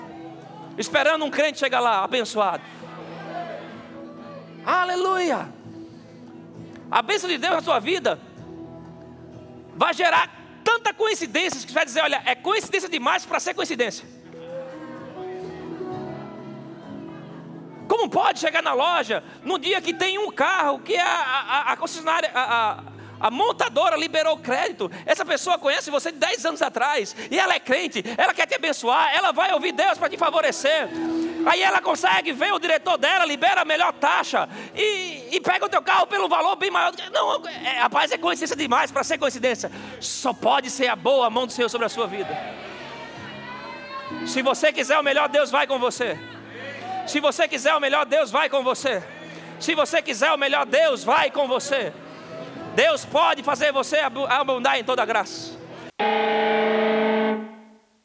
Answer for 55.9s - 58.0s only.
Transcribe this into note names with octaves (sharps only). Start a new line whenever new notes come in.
A3 G#4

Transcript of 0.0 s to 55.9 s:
Esperando um crente chegar lá, abençoado. Aleluia. A bênção de Deus na sua vida vai gerar tanta coincidência que você vai dizer, olha, é coincidência demais para ser coincidência. Como pode chegar na loja no dia que tem um carro que a, a, a concessionária, a, a montadora liberou crédito. Essa pessoa conhece você de 10 anos atrás e ela é crente, ela quer te abençoar, ela vai ouvir Deus para te favorecer. Aí ela consegue, vem o diretor dela, libera a melhor taxa e, e pega o teu carro pelo valor bem maior. Não, é, rapaz, é coincidência demais para ser coincidência. Só pode ser a boa mão do Senhor sobre a sua vida. Se você quiser o melhor, Deus vai com você. Se você quiser o melhor, Deus vai com você. Se você quiser o melhor, Deus vai com você. Deus pode fazer você abundar em toda graça.